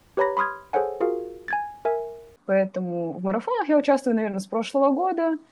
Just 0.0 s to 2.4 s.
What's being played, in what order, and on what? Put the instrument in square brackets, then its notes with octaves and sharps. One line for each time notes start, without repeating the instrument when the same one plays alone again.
[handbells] G4 B4 C#5 A#5 B5 A#6
B5 C6 D#6 F6 G#6
G#4 A4 C5 C#5 F#5 G#5
F4 F#4 G#4 A#4 F5
G#5 G#6 A6
A#4 E5 G#5